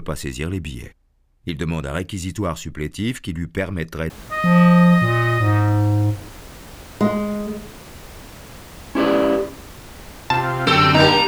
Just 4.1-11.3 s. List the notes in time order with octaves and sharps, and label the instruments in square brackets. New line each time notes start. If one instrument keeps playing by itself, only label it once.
[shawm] D#5
[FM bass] F3
A#2
G#2
[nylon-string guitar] G#3
[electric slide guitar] C#4 E4 G4 B4 D5
[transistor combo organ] C3 F4 [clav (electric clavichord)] A5
[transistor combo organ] F#2 D3 G4 [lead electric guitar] C4 G5 [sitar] A4
[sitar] G3 A#3 D4 [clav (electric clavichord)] D#4 [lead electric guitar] A#5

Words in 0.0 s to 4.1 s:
pas saisir les billets. Il demande un réquisitoire supplétif qui lui permettrait